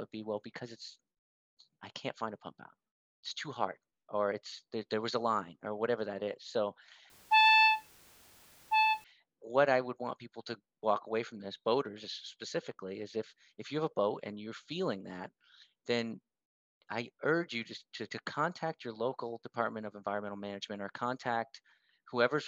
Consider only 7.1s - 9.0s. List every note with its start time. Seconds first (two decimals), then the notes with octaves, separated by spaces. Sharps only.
7.31 A5
8.71 A5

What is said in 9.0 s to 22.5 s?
what I would want people to walk away from this, boaters specifically, is if if you have a boat and you're feeling that, then I urge you to, to, to contact your local Department of Environmental Management or contact whoever's